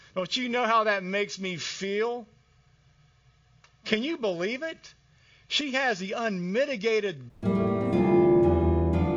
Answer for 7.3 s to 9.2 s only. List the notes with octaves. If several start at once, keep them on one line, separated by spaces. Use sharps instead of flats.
A2 G3 A#3
A3
A#3
A3 C4
D2 C3 E3 G3 D4 F4
E2 E3 G3
D3 F3 D4 F4